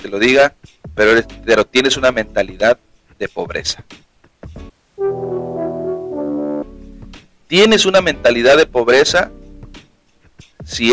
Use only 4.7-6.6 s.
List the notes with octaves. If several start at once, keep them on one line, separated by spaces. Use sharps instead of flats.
E2 B2 G4
F#4
E4
F#4
D2 D3 D4